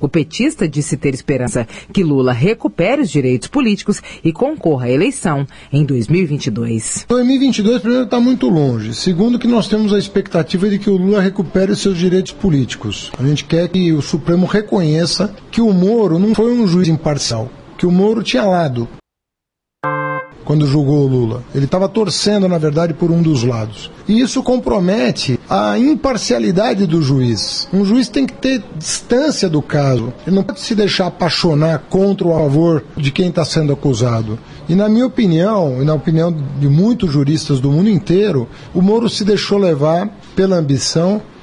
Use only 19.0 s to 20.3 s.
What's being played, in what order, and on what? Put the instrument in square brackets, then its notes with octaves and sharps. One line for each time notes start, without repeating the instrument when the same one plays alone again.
[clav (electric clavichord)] D3 [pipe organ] C5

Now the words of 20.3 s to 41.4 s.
quando julgou o Lula. Ele estava torcendo, na verdade, por um dos lados. E isso compromete a imparcialidade do juiz. Um juiz tem que ter distância do caso. Ele não pode se deixar apaixonar contra a favor de quem está sendo acusado. E na minha opinião, e na opinião de muitos juristas do mundo inteiro, o Moro se deixou levar pela ambição